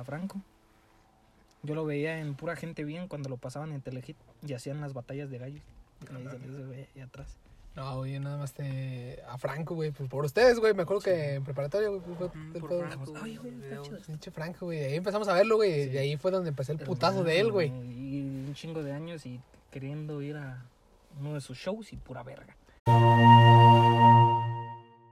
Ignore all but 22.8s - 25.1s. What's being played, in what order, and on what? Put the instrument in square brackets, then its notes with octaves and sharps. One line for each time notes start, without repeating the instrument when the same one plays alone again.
[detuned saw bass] A#2 [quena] A#5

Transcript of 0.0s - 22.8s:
Franco. Yo lo veía en pura gente bien cuando lo pasaban en Telehit y hacían las batallas de gallos. Ahí salía ese güey ahí atrás. No, güey, nada más te... A Franco, güey, pues por ustedes, güey. Me acuerdo que en preparatoria, güey, fue. Franco, Ay, güey. Pinche Franco, güey. Ahí empezamos a verlo, güey. Y ahí fue donde empecé el putazo de él, güey. Y un chingo de años y queriendo ir a uno de sus shows y pura verga.